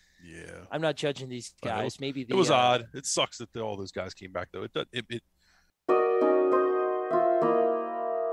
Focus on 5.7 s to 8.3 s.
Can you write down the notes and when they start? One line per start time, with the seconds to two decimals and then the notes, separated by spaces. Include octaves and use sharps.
5.88 F#4 A#4 D5 D#5
6.21 C#4 D#4
6.52 C5 D#5
7.11 F4 E5
7.42 A#3 E4 D#5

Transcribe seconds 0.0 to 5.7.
Yeah, I'm not judging these guys. Maybe the, it was uh, odd. It sucks that all those guys came back though. It, does- it it